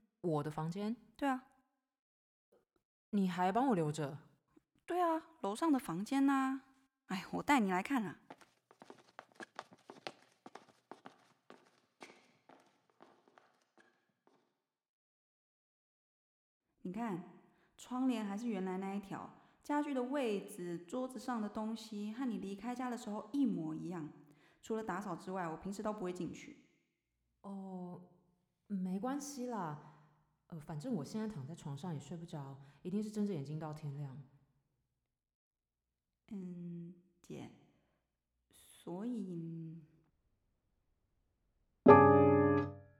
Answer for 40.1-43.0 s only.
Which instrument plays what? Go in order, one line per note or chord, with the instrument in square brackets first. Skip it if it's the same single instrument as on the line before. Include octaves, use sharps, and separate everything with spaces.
[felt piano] G2 C#3 D4 G#4 A5 D6